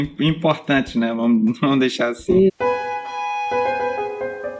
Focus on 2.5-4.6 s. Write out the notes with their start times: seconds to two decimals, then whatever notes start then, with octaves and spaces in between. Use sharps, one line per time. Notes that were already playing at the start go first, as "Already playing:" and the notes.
2.60 B4 G#5
3.06 G#5
3.51 B4
3.65 C5
3.80 B4
3.97 G#4
4.21 C5
4.44 D5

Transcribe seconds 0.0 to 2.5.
Importante, né? Vamos, vamos deixar assim.